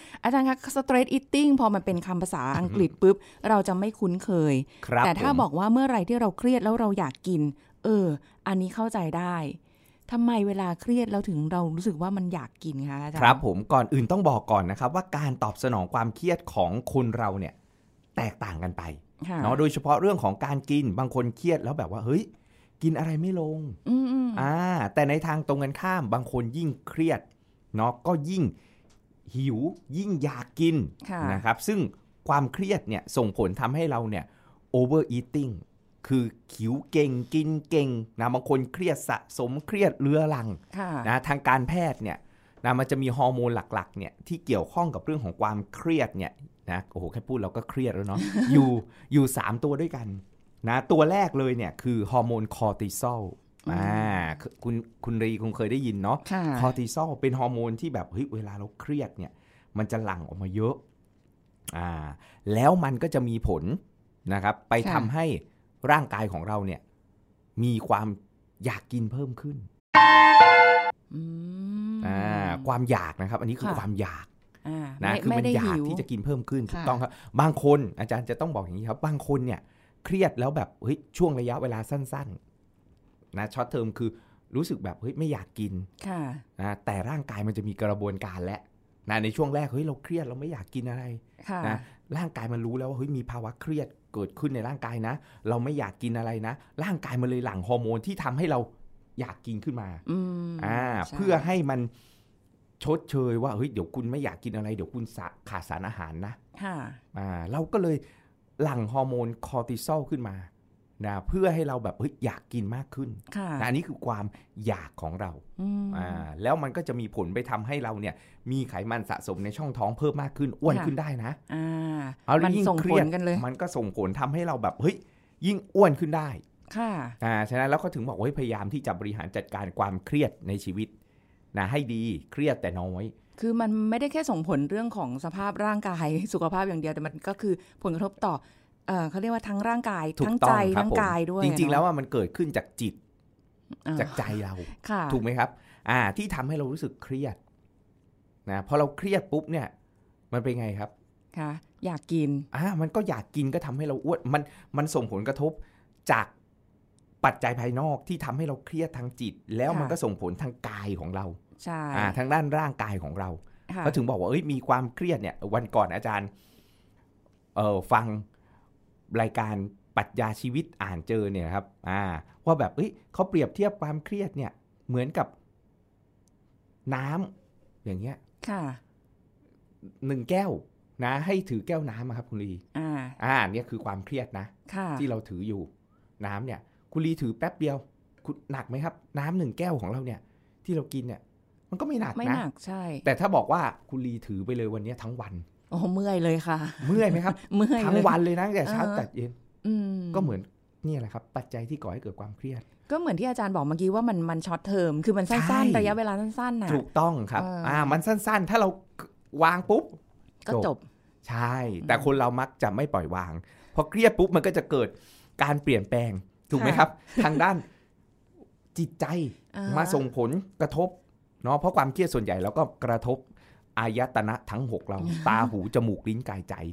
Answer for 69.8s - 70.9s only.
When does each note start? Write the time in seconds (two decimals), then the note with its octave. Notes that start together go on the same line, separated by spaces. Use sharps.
69.95 D#4 A5 C6
70.40 B4 F5